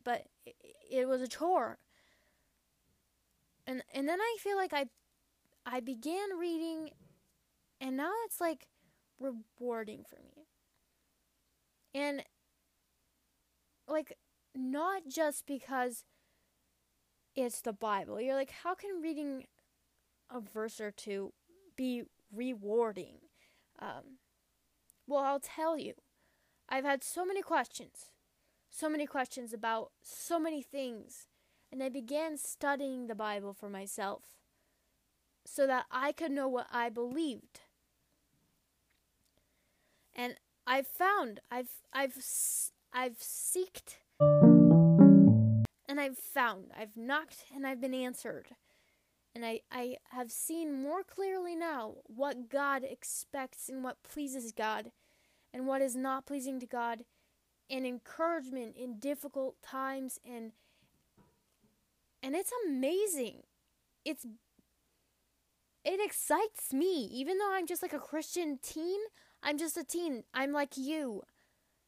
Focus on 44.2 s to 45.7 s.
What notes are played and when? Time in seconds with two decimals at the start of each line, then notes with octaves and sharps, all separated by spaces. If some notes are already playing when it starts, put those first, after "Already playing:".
Already playing: D3 D5
44.42 F3 A#3 D4
44.71 E3
44.99 G3 C#4
45.27 A2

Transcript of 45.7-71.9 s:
and I've found, I've knocked and I've been answered. And I, I have seen more clearly now what God expects and what pleases God and what is not pleasing to God and encouragement in difficult times and and it's amazing. It's it excites me even though I'm just like a Christian teen. I'm just a teen. I'm like you.